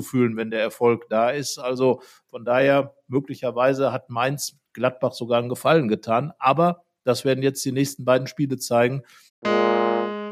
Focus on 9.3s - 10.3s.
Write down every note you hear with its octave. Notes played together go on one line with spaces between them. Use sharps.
A#2 G#3